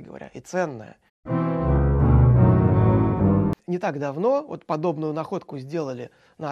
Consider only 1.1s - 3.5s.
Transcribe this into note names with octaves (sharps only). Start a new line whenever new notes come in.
B2 E3 C4
C#2
D2 B2
A#1 F#2 A2 D#3 F#3
A1 F#3
G#1 G2